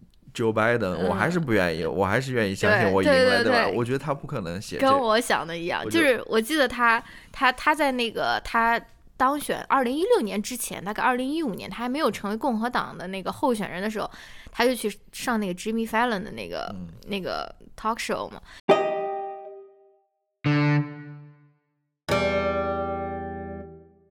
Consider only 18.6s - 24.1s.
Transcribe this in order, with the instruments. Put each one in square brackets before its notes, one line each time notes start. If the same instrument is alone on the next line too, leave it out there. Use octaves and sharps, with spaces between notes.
[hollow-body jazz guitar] G4 D#5
[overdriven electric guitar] D3
[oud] E2 G3